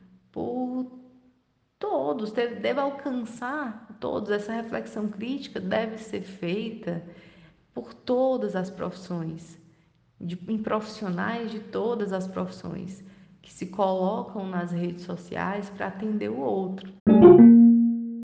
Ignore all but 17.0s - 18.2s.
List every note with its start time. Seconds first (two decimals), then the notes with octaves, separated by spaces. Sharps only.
17.07 G3 A3 D4 G#4
17.21 C#3 G3 F4 F#4 G#4
17.38 A#3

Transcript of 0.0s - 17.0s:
por todos, deve, alcançar todos. Essa reflexão crítica deve ser feita por todas as profissões, de, em profissionais de todas as profissões, que se colocam nas redes sociais para atender o outro.